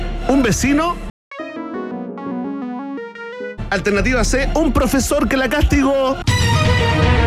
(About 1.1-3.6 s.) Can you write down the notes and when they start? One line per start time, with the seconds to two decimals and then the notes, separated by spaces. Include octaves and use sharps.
1.31 C#5
1.39 C#4 E4 D#5
1.49 D#4
1.56 A#3 C#4 E4
1.73 G#3 B3 F#4
1.91 F#3 A#3 B3
2.09 G#3
2.17 C#4
2.26 F#3
2.31 B3
2.44 G#3 C#4
2.62 B3
2.79 C#4
2.97 A#4
3.15 A#4
3.33 B4
3.40 G#3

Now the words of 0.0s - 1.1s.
Un vecino.